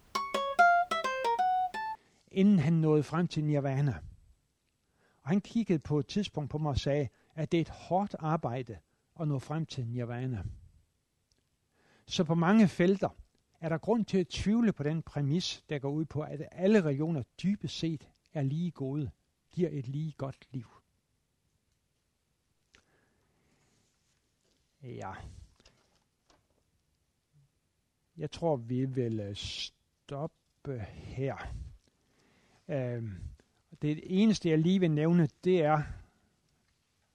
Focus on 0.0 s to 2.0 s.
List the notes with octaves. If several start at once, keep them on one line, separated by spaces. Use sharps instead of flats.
C#6
C#5
F5
E5
C5
A#4
F#5
A5